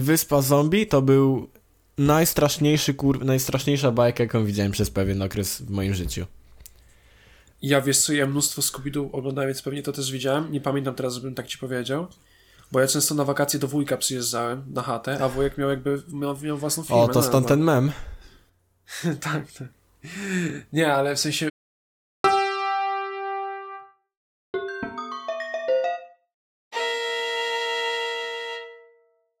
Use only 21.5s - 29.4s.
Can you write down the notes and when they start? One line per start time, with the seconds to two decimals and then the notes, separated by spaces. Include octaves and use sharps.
22.24 G4 E6
24.54 G4
24.68 G6
24.83 B3
24.98 D#6
25.12 C#6
25.28 E5
25.40 A#6
25.54 E5
25.68 C5
25.84 F5
26.73 A#4 E5